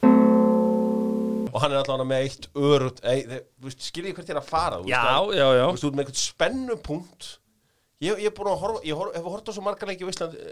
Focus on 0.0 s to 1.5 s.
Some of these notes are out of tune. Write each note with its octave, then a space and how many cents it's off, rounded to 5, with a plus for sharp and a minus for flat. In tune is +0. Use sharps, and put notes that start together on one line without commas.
F#3 +25 A3 +0 C4 -30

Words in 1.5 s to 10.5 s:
og hann er alltaf með eitt örugt skiljið hvert er að fara Já, já, já. út með einhvern spennupunkt ég, ég er búin að horfa ég hef hort á svo margar leiki á Íslandi,